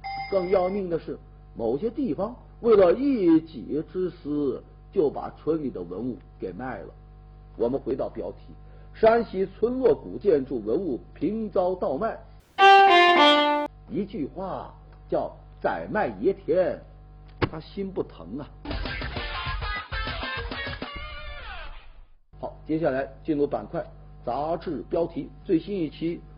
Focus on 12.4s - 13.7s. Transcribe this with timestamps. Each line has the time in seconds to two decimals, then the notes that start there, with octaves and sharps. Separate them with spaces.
12.59 G4
12.89 F4
13.18 D4